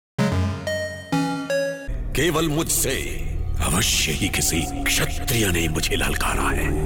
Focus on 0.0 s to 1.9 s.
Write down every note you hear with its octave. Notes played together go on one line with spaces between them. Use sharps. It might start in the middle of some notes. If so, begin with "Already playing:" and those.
C#3 F#3 G#3
F#2
D#5
E3 C#4
C#5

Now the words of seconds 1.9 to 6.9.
केवल मुझसे। अवश्य ही किसी क्षत्रिय ने मुझे ललकारा है।